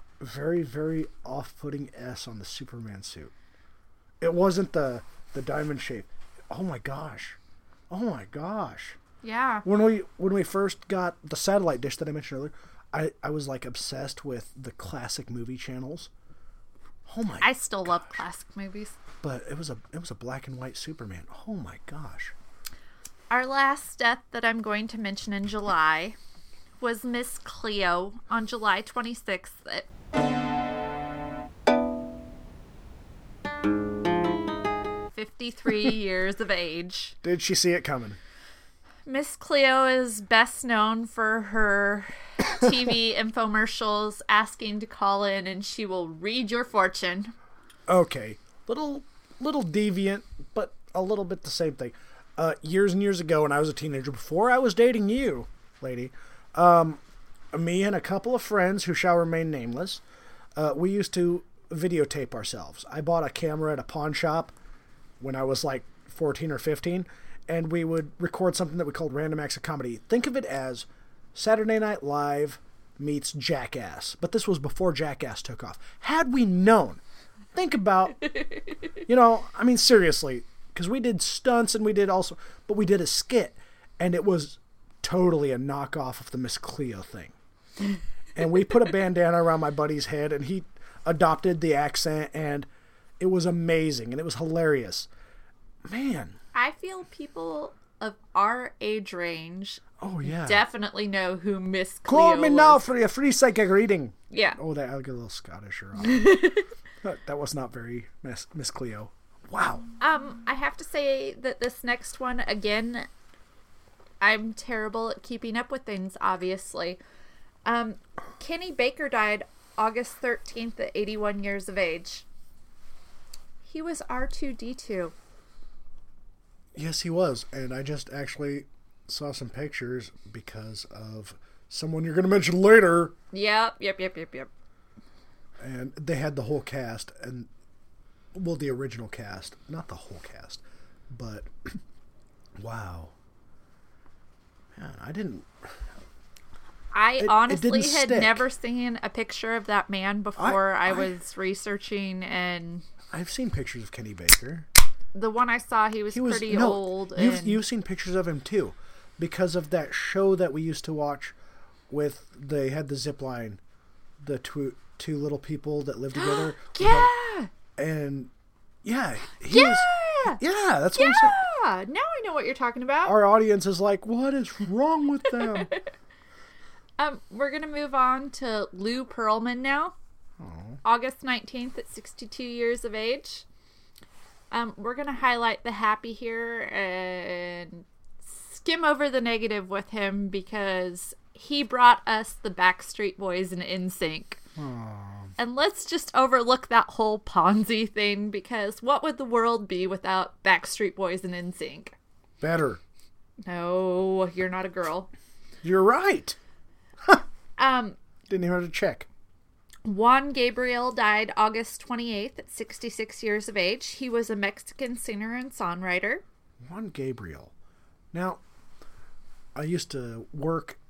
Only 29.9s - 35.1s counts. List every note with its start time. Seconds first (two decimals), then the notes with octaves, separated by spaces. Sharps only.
30.13 D3 B3 C4 D4 D#4
31.67 B3 D4 E4
33.45 D4
33.64 G#2
34.05 F3
34.24 E4
34.47 D#4
34.65 G#4
34.84 G#4